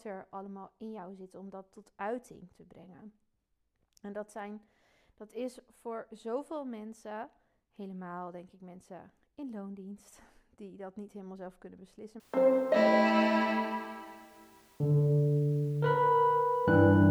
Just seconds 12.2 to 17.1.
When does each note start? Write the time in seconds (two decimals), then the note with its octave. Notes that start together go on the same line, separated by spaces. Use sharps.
12.34 C4 C5
12.72 A3 E4 G4 D#5
14.80 D3
15.82 A#4 B4 B5
16.67 G2 E3 D4 F#6